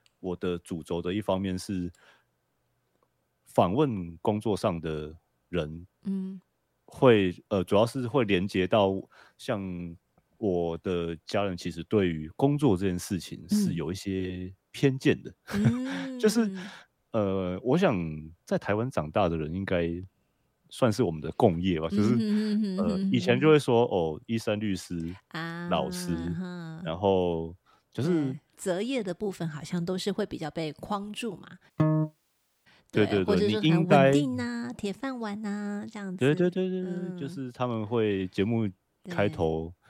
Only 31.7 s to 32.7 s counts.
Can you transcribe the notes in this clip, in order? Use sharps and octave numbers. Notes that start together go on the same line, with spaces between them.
D#3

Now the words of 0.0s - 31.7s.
我的主轴的一方面是访问工作上的人，嗯，会呃，主要是会连接到像我的家人，其实对于工作这件事情是有一些偏见的，嗯、 就是。呃，我想在台湾长大的人应该算是我们的共业吧，就是呃，以前就会说哦，医生、律师、啊、老师，然。后就是择业的部分好像都是会比较被框住嘛，